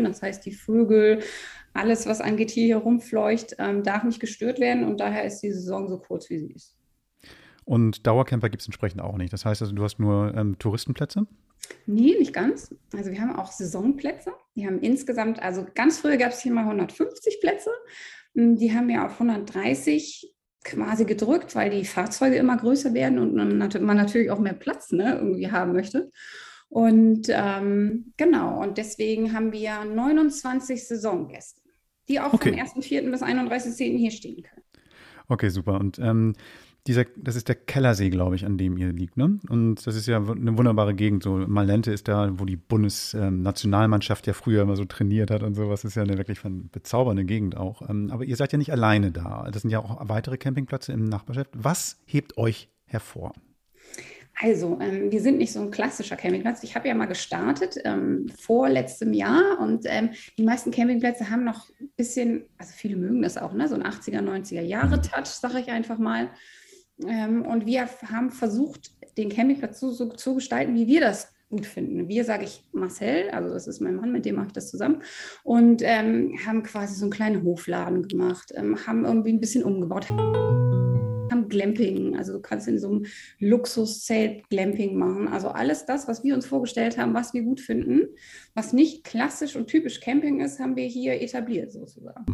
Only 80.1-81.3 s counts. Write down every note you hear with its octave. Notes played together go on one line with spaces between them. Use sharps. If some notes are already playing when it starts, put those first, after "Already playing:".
Already playing: A2 G#4
A4
E3
B4
B2
F#3
A2